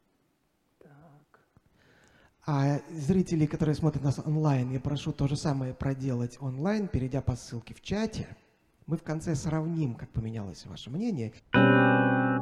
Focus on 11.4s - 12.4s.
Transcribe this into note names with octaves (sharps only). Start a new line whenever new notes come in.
B2 G3 C4 C#4 B4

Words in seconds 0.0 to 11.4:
Так. А зрители, которые смотрят нас онлайн, я прошу то же самое проделать онлайн, перейдя по ссылке в чате. Мы в конце сравним, как поменялось ваше мнение.